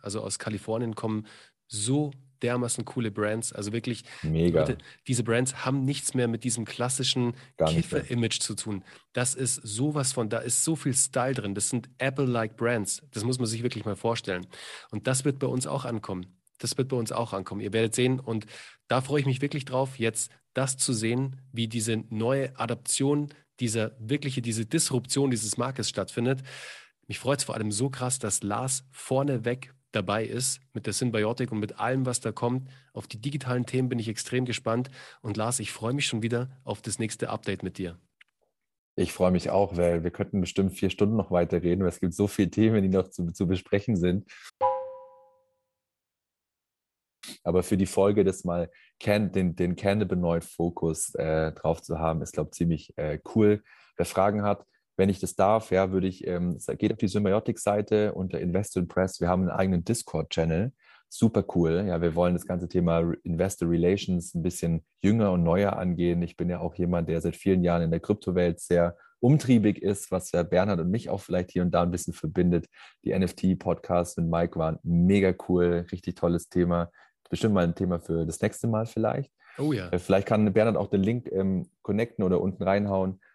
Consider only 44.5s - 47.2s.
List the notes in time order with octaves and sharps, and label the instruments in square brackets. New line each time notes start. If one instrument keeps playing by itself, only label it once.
[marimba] C5 G#5 B5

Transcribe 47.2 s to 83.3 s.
Aber für die Folge das mal den, den Cannabinoid-Fokus äh, drauf zu haben, ist, glaube ich, ziemlich äh, cool. Wer Fragen hat, wenn ich das darf, ja, würde ich, ähm, geht auf die Symbiotic-Seite unter Invest in Press. Wir haben einen eigenen Discord-Channel super cool. Ja, wir wollen das ganze Thema Investor Relations ein bisschen jünger und neuer angehen. Ich bin ja auch jemand, der seit vielen Jahren in der Kryptowelt sehr umtriebig ist, was ja Bernhard und mich auch vielleicht hier und da ein bisschen verbindet. Die NFT-Podcasts mit Mike waren mega cool, richtig tolles Thema. Bestimmt mal ein Thema für das nächste Mal vielleicht. Oh ja. Äh, vielleicht kann Bernhard auch den Link ähm, connecten oder unten reinhauen.